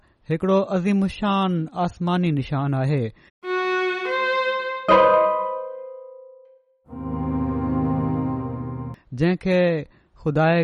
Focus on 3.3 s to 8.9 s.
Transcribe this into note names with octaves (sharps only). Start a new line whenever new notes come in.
F#4
C5
B4 C5 D#5
D#2 G#2 B2 D#3 A#3 C4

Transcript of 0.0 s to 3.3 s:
हिकिड़ो अज़ीमशान आसमानी निशान आहे